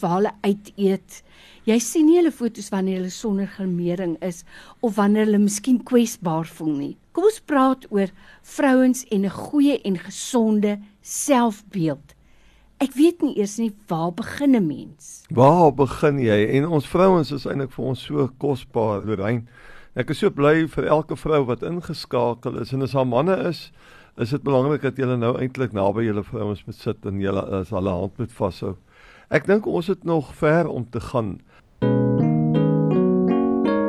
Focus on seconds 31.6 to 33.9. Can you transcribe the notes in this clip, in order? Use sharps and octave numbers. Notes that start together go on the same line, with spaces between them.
B2 G#3 C#4 G#4 B4
D#3 A#3 D#4
D#3 G#3 C#4 G#4 B4
F#3 B3 F#4
A#3 C#4 F#4
G#3 D#4 A#4 C#5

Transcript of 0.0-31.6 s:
waar hulle uit eet. Jy sien nie hulle fotos wanneer hulle sonder gemering is of wanneer hulle miskien kwesbaar voel nie. Kom ons praat oor vrouens en 'n goeie en gesonde selfbeeld. Ek weet nie eers nie waar begin 'n mens. Waar begin jy? En ons vrouens is eintlik vir ons so kosbaar, Lorraine. Ek is so bly vir elke vrou wat ingeskakel is en as haar manne is, is dit belangrik dat julle nou eintlik naby julle vrouens moet sit en julle as hulle hand moet vashou. Ek dink ons het nog ver om te gaan